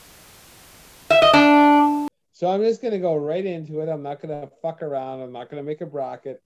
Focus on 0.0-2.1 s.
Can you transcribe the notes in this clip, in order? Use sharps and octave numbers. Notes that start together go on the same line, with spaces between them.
E5
D#5
D4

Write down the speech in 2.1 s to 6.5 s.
So I'm just gonna go right into it. I'm not gonna fuck around. I'm not gonna make a bracket.